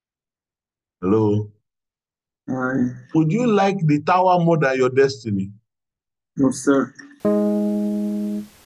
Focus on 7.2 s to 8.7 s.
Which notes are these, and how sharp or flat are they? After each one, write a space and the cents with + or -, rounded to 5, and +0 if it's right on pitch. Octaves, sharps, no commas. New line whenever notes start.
G#3 +0 E4 -45